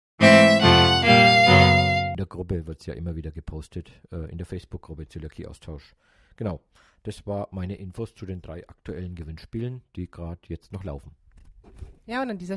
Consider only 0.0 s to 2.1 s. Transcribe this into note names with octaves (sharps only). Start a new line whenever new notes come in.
G#2 E3 A3 C4 E5
F2 C3 F3 A3 F#5
A#2 G3 A#3 F5
F#2 C#3 F#3 B3